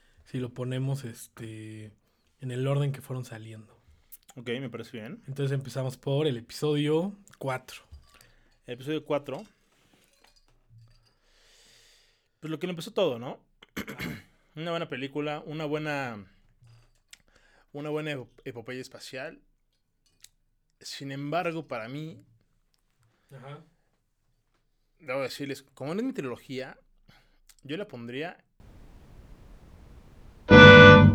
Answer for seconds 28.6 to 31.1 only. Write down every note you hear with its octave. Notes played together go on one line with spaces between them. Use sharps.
G1 D#2 G#2 D4 B4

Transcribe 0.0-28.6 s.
si lo ponemos este en el orden que fueron saliendo? Ok, me parece bien. Entonces empezamos por el episodio 4. El episodio 4. Pues lo que lo empezó todo, ¿no? una buena película, una buena. Una buena epo- epopeya espacial. Sin embargo, para mí, Ajá. debo decirles, como no es mi trilogía, yo la pondría